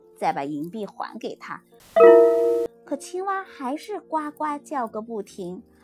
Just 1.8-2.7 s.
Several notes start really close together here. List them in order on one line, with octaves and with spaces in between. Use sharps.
E5 A#4 F4 E4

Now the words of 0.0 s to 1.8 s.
再把银币还给他。